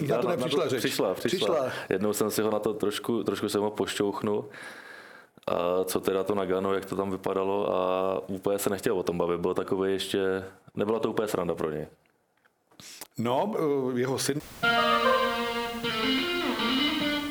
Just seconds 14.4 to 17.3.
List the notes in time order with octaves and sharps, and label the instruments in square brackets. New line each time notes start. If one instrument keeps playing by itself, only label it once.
[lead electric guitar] A#3 [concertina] F5
[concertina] D#5
D5
C5
[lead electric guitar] A#3
A3
C4
F4
A3
A#3
C4
D4
D#4
D4